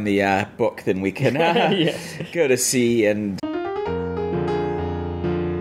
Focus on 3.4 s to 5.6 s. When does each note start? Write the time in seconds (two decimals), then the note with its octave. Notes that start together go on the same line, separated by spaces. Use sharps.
3.43 D#4
3.53 F4
3.65 G4
3.76 G#4
3.86 F2 A#4
4.17 G#4
4.32 D3 F3
4.48 G#4
4.78 F2
5.24 D3 F3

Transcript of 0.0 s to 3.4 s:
the uh, book than we can uh, Yeah. go to see, and